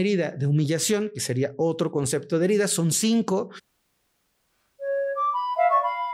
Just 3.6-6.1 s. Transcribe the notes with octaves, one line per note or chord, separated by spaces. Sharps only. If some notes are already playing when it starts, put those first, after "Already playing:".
C#5
D6
B5
E5 F5
D5 C#6
F5 B5